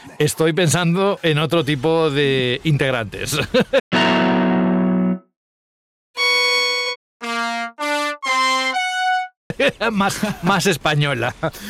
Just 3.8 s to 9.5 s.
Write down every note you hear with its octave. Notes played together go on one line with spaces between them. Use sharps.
F#3 B3 E4 A4 E5 A#5
B4 C#6
A#3
D4
C4 C6
F#5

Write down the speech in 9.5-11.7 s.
más, más española.